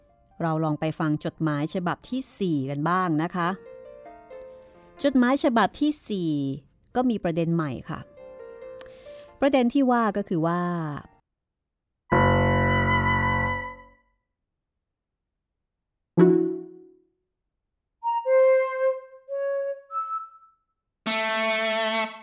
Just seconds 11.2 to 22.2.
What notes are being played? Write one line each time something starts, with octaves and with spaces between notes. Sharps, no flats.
F#1 B5
F3 D4 E4 F#4
A#5
C5
C#5
E6
A3